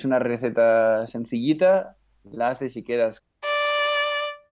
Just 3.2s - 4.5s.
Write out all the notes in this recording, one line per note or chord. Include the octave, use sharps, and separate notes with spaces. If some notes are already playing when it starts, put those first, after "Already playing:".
D5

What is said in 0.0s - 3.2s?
una receta sencillita, la haces y quedas